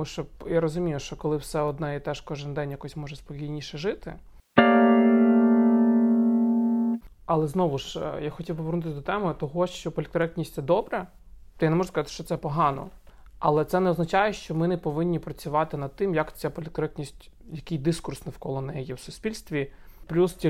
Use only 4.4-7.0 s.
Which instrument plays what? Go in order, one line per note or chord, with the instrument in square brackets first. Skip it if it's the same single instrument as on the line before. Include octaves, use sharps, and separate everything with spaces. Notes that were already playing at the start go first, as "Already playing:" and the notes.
[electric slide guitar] A3 A#3 G4 C#5 D5 F5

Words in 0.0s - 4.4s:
що я розумію, що коли все одне і теж кожен день якось може спокійніше жити.